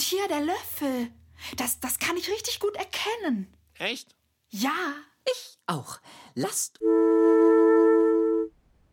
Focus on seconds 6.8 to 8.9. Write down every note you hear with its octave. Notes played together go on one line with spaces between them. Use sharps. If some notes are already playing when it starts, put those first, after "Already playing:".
E4 A4